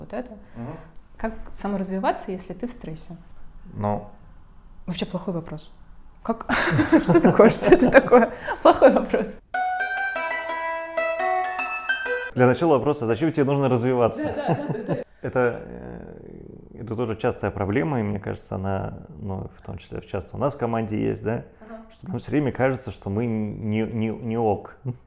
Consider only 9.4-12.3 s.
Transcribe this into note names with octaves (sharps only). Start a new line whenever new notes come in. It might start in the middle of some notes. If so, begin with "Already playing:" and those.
F#5
G5
G5
E4
B5
E4
E5
F#4
A5
E6
G6
B4